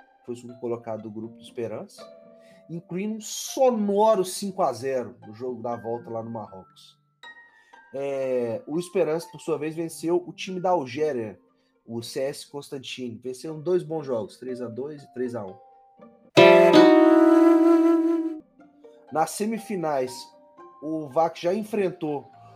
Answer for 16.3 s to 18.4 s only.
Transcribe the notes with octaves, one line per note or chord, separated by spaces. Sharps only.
F3 G3 E5 A5
D#4 E4 F#4